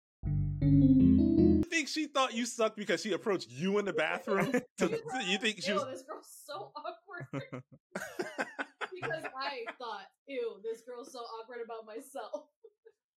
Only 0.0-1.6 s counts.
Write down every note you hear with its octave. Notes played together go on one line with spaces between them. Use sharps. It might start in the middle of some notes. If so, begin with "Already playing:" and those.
G#1 G2 D3
G#1 G2 D3 C#4
C4
E2 C3 F3 G#3 C4
D4 E4
E2 C3 F3 G#3 D#4 F4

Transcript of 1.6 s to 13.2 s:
think she thought you sucked because she approached you in the bathroom? To- you think she was? this girl's so awkward. because I thought, ew, this girl's so awkward about myself.